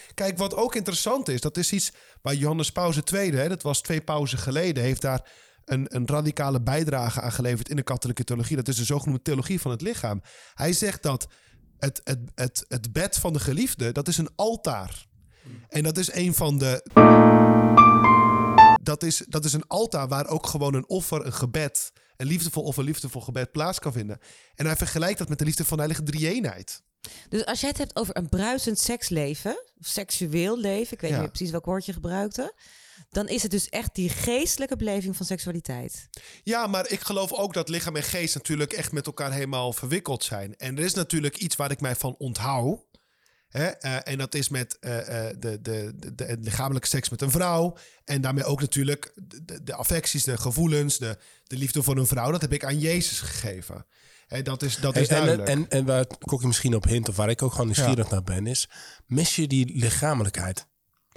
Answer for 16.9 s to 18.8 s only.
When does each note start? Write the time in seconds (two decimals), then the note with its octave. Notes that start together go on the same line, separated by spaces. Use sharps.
16.97 A#2 A3 D#4 D6
17.77 D6
18.04 C6
18.58 A5